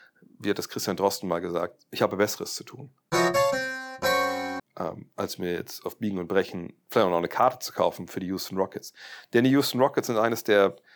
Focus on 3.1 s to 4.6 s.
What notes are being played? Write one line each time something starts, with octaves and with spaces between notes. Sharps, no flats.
E3 F3 F#4 C#5 D#5 E5
C#5 F5 A5
C4
F#2 C4 B5 C#6